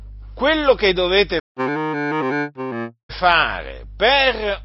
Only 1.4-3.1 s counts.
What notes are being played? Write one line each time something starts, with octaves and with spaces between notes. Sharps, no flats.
C3
D3
D#3
D3
D#3
C3
D3
C3
A#2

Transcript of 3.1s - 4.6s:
fare per